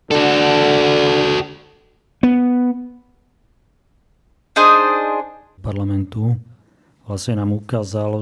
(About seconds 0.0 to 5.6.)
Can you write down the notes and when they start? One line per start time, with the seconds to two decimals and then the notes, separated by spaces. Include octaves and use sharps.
0.11 D3 F#4 A4
2.23 B3
4.56 D4 D#4 G#4 C5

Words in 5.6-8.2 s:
parlamentu, vlastne nám ukázalo,